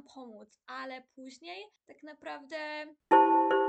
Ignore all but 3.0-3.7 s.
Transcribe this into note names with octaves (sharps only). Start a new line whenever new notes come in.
E4 G4 C5 A5
G4 C5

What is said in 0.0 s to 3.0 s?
pomóc, ale później tak naprawdę